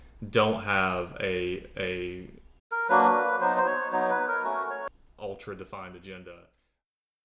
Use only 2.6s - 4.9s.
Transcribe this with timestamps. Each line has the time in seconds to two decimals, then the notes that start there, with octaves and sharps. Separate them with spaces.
2.72 A#4
2.89 F#3 A#3 D4 F#4 B4
3.41 F#3 B3 D#4 C5
3.57 C5
3.67 C#5
3.92 F#3 B3 D#4 C#5
4.10 B4
4.28 A#4
4.45 A3 C#4 F#4
4.70 C#5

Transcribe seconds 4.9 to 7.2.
ultra defined agenda.